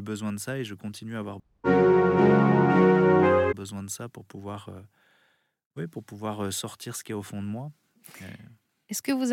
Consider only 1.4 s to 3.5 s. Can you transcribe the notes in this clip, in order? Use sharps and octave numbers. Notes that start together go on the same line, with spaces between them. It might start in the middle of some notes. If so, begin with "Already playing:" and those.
F2 C#3 F#3 F#4 A#4
F#2 C#3 F3 G#3 F#4 A#4
F#2 D#3 F#3 F#4 A#4
F#2 G#4 C5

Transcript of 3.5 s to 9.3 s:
besoin de ça pour pouvoir, oui, pour pouvoir sortir ce qui est au fond de moi. Est-ce que vous